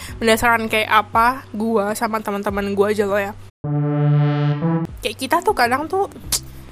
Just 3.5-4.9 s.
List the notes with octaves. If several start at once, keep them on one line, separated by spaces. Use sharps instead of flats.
D3
E3